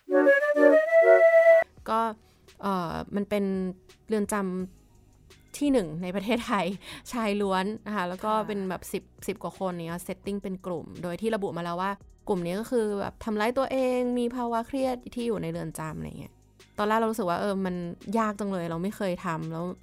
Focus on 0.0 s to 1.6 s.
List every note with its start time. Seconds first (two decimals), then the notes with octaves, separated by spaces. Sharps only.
0.08 D4 F#4 A#4 C#5
0.25 C#5
0.39 D5
0.55 D4 F#4 A#4 C#5 D5
0.70 D#5
0.85 E5
1.01 F#4 A#4 C#5
1.47 F#4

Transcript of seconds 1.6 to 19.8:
ก็เออมันเป็นเรือนจำที่หนึ่งในประเทศไทย ชายล้วนนะคะแล้วก็เป็นแบบสิบสิบกว่าคนเนี้ย setting เป็นกลุ่ม โดยที่ระบุมาแล้วว่า กลุ่มนี้ก็คือแบบทำร้ายตัวเองมีภาวะเครียดที่อยู่ในเรือนจำอะไรเงี้ยตอนแรกเรารู้สึกว่าเออมันยากจังเลยเราไม่เคยทำแล้ว